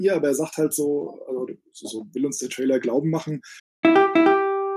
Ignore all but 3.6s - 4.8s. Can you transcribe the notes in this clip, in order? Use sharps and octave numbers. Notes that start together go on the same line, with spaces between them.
E4
G4
E4
G4